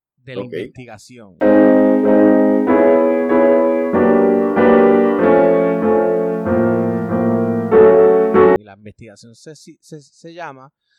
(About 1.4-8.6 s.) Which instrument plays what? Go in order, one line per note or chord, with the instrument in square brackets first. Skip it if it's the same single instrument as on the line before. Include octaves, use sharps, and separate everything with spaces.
[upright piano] G#3 C4 D#4
G#3 C4 D#4
B3 E4 G#4 C#5
B3 E4 G#4 C#5
F#3 A#3 D4 G4 B4
F#3 A#3 D4 G4 B4
F3 A3 C#4
F3 A3 C#4
A2 F3 A#3
A2 F3 A#3
F#3 A3 C#4 F#4 A4
F#3 A3 C#4 F#4 A4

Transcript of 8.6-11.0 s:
Y la investigación se, se, se llama